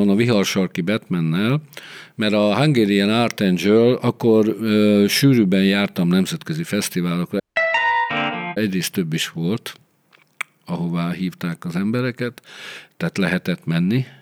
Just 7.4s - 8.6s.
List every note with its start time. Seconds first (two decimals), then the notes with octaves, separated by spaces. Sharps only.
7.57 E5
7.74 B4 A#5
8.10 D3 A#3 C4
8.33 F3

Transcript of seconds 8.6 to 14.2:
egyrészt több is volt, ahová hívták az embereket, tehát lehetett menni.